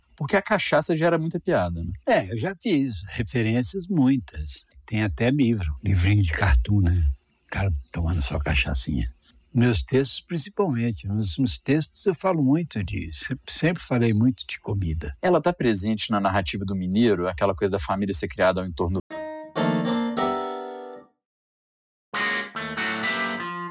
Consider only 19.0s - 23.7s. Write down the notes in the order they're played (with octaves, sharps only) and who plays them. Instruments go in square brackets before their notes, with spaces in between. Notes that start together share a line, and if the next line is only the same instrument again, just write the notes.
[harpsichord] D#4
D#3 F3 A3 A#3 D4 A4
A#3 C4 D4
B3 D4 G4 A#4 E5 F#5
[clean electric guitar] G#3 A#3 C#4 D#4 F#4 G#4
D#2 A3
A2 F#3 A3 D4 F#4
F#2 D3 A#3 G4 B4 E5
F3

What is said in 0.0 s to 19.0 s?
Porque a cachaça gera muita piada, né? É, eu já fiz referências muitas. Tem até livro, livrinho de cartoon, né? O cara tomando sua cachaçinha. Meus textos, principalmente. Nos, nos textos eu falo muito de. Sempre, sempre falei muito de comida. Ela está presente na narrativa do mineiro, aquela coisa da família ser criada ao entorno